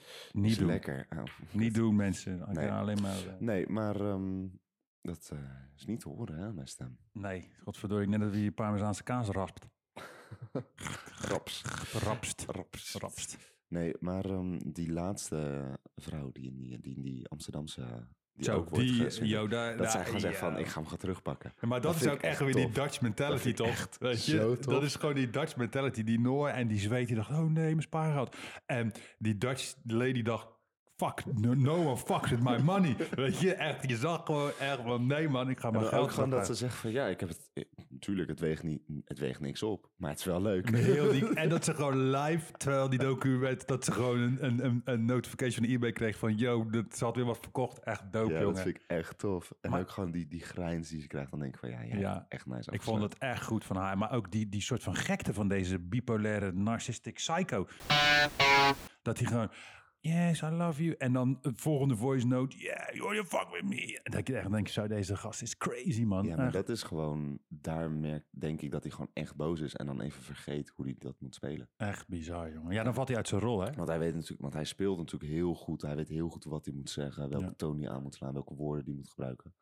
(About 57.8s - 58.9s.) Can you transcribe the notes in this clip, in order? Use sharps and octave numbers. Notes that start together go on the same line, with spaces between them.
D3
C#3